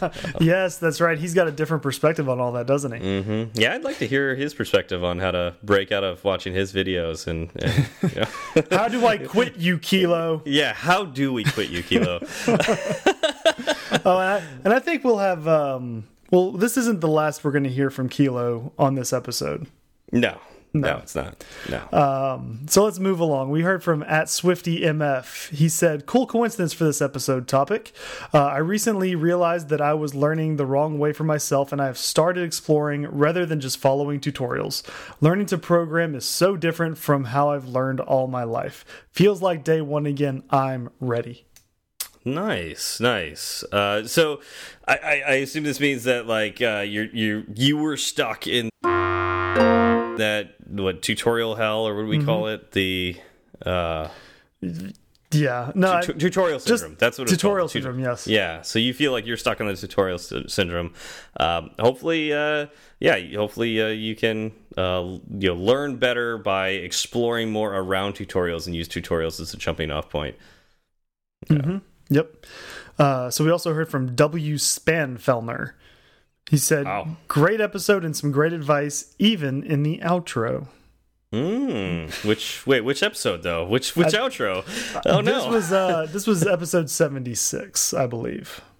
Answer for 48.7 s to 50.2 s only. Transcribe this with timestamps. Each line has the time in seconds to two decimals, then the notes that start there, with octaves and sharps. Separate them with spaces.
48.84 F#2 F4
49.56 A#3 C5 A#5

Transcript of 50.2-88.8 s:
that what tutorial hell or what do we call it? The uh, Yeah, no, I- tu tutorial syndrome. That's what tutorial. Syndrome, yes. Yeah. So you feel like you're stuck in the tutorial syndrome. Um, hopefully, uh, yeah. Hopefully, uh, you can uh, you know learn better by exploring more around tutorials and use tutorials as a jumping off point. Yep. Uh, so we also heard from W. Spanfelner. He said, wow. "Great episode and some great advice, even in the outro." Mm, which wait, which episode though? Which which I, outro? Oh this no, this was uh, this was episode seventy six, I believe.